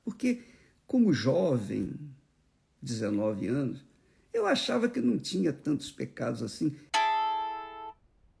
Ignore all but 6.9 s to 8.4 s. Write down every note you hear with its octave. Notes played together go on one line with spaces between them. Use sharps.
E4 G#4 A4